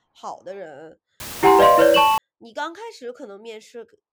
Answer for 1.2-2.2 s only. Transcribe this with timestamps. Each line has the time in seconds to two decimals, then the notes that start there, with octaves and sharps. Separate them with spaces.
1.43 E4 G4 F#5 G#5 A#5 C6
1.59 B4 D5 D#5 F5 C6
1.77 E4 B4 C#5 D5
1.94 A5 C#6 E7 F#7